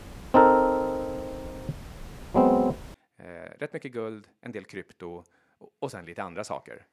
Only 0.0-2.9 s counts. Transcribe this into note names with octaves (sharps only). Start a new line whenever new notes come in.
C4 D#4 A4 A#4
F#3 G#3 B3 C4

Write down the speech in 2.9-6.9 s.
eh, rätt mycket guld, en del krypto och sen lite andra saker.